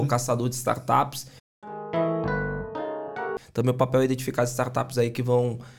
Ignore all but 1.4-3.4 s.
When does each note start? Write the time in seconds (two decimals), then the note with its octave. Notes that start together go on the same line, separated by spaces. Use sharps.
1.63 D#3 G#3
1.93 E3 A3 E4 D#5
2.24 G1 B4
2.75 C#3 D#4 F4
3.16 A3 G4 A#4 F#5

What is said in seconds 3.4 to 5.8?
Então, meu papel é identificar as startups aí que vão,